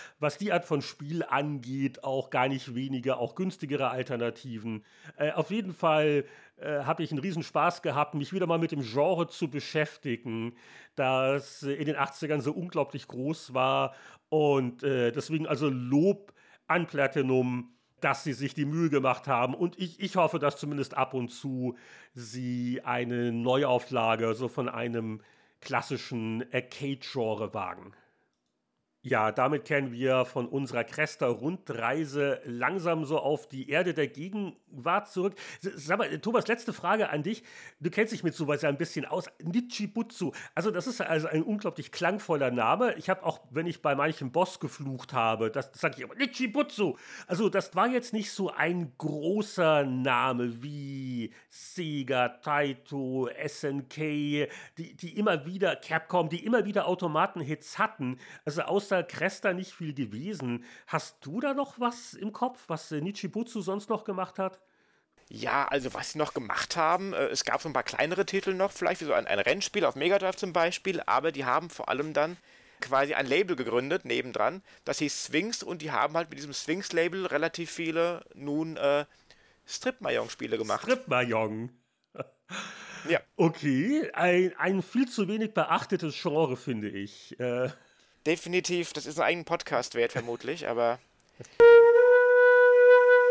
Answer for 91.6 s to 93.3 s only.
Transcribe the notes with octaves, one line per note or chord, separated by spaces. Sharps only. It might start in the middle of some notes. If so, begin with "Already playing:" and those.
Already playing: A#4
B4